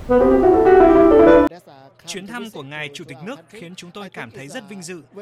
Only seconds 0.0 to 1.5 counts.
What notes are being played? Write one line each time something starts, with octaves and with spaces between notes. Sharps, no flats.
B3
C4 G4
G4
E4 F#4
A4
F#4 G4
E4
G4
E4
D4 A4
E4
D4 B4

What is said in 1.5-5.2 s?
Chuyến thăm của ngài Chủ tịch nước khiến chúng tôi cảm thấy rất vinh dự,